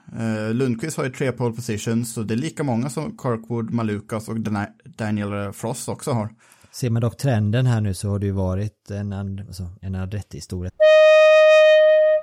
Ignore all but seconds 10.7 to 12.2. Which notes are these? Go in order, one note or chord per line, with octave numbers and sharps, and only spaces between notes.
D#5